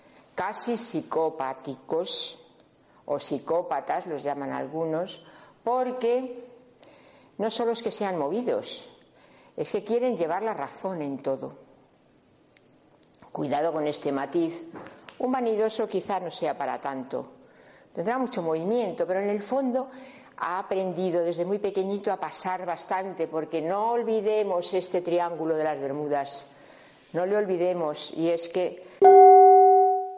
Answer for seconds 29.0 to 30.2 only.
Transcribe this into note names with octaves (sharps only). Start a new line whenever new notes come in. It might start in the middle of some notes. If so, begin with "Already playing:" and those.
G4 F#5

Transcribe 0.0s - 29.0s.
casi psicopáticos o psicópatas, los llaman algunos, porque no solo es que sean movidos, es que quieren llevar la razón en todo. Cuidado con este matiz. Un vanidoso quizá no sea para tanto. Tendrá mucho movimiento, pero en el fondo ha aprendido desde muy pequeñito a pasar bastante, porque no olvidemos este triángulo de las Bermudas no le olvidemos, y es que